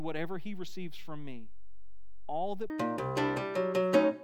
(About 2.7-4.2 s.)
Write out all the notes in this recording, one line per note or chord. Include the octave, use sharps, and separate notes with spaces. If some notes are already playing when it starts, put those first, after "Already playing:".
Already playing: D#4
A#2
C2
G3 D4 E4
G3
F#3
F#3
A2 C#4 D#4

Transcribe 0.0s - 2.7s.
whatever he receives from me. All that